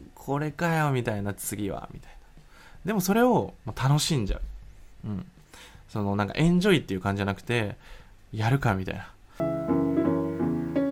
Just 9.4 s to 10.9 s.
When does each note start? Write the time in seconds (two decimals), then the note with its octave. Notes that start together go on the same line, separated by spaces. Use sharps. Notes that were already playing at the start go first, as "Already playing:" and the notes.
Already playing: C#2 E3 E5
9.68 F#2 C#3 E3
9.97 E4
10.04 F#2 E3 C#4
10.39 E2 C#3 E3
10.76 C#4